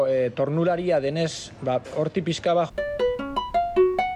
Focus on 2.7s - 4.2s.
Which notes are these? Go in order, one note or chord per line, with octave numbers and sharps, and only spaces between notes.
D5
B4
C#4
B5
F5
F#4
F#5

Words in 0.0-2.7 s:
e, tornularia denez ba, horti pizka bat